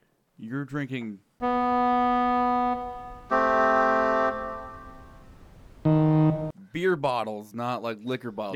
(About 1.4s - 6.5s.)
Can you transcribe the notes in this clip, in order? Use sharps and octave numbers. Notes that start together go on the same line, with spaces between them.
B3
A3 C4 G4
D#3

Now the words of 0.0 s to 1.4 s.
You're drinking